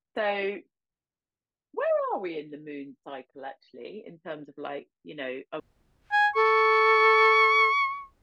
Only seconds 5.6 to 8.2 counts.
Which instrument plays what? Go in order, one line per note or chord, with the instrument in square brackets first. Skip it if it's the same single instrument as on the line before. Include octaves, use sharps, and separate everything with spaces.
[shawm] G#5
[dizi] A4 [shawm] C#6